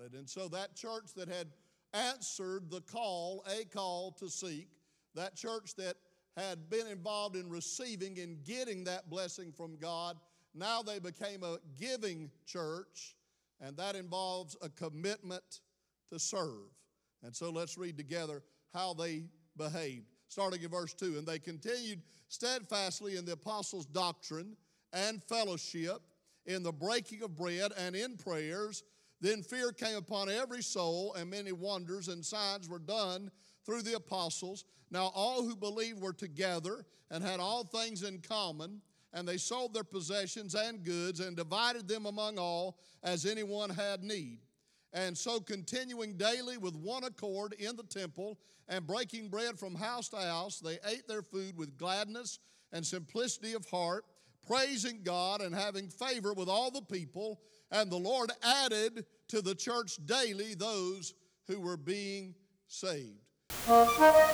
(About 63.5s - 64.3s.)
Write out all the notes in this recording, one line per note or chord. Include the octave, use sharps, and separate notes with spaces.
A#3
D6
D#4
D#5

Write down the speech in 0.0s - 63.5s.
it. And so that church that had answered the call, a call to seek, that church that had been involved in receiving and getting that blessing from God, now they became a giving church, and that involves a commitment to serve. And so let's read together how they behaved. Starting in verse 2 And they continued steadfastly in the apostles' doctrine and fellowship, in the breaking of bread and in prayers. Then fear came upon every soul, and many wonders and signs were done through the apostles. Now all who believed were together and had all things in common and they sold their possessions and goods and divided them among all as anyone had need. And so, continuing daily with one accord in the temple and breaking bread from house to house, they ate their food with gladness and simplicity of heart, praising God and having favor with all the people. And the Lord added to the church daily those who were being saved.